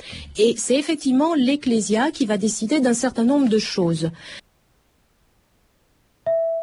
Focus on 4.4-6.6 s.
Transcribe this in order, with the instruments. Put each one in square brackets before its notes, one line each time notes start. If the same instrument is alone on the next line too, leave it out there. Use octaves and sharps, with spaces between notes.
[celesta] E5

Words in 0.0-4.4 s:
Et c'est effectivement l'Ecclésia qui va décider d'un certain nombre de choses,